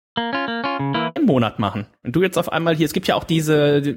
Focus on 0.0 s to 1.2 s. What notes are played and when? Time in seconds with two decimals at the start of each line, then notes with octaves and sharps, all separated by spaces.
0.17 A#3
0.33 C#4 F4
0.48 A#3
0.64 C#4 F4
0.79 C#3
0.94 E3 A#3 E4